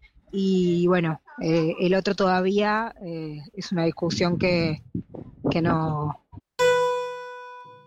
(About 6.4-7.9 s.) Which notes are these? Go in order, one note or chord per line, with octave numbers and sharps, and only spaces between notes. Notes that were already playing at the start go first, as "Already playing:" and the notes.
B4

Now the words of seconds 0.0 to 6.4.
Y bueno, eh, el otro todavía eh, es una discusión que, que, no,